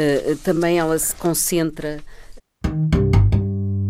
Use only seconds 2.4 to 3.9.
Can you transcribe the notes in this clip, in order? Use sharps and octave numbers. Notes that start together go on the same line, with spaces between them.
D#3
C2 G2
G1
G2